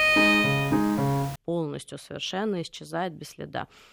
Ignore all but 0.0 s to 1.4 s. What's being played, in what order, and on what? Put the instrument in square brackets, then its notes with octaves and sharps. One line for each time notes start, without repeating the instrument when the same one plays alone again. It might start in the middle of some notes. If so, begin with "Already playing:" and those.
Already playing: [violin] D#5
[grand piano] G#3 D#4 G#4
C#3
G#3 D#4 G#4
C#3